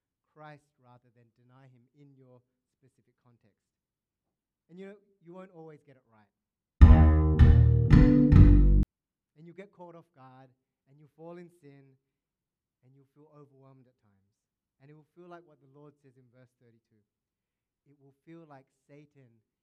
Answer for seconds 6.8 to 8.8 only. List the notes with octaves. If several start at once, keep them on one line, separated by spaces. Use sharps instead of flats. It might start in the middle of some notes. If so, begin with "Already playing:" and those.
D#2
D#2 A#2
D3 B3
G1 G2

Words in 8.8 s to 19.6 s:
And you get caught off guard and you fall in sin and you'll feel overwhelmed at times. And it will feel like what the Lord says in verse 32. It will feel like Satan